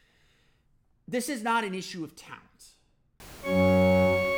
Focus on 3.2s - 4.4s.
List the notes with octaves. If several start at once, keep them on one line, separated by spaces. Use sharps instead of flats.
F#2 F#3 C#4 C#5 C#6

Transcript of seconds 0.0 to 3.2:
This is not an issue of talent